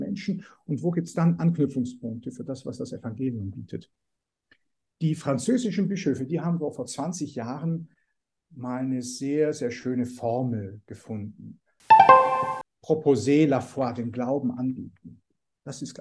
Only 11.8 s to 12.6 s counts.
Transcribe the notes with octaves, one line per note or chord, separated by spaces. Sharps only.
A5
G5
C5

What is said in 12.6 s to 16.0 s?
Proposer la foi, den Glauben anbieten. Das ist